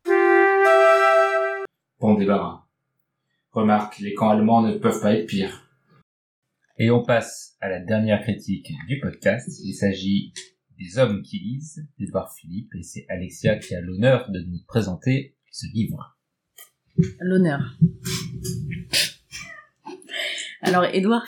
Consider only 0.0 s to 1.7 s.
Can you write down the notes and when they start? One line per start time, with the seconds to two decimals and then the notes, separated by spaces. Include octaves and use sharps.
0.06 F4 G4
0.65 E5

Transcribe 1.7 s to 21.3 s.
Bon débarras. Remarque, les camps allemands ne peuvent pas être pires. Et on passe à la dernière critique du podcast. Il s'agit des hommes qui lisent d'Edouard Philippe et c'est Alexia qui a l'honneur de nous présenter ce livre. L'honneur. Alors, Édouard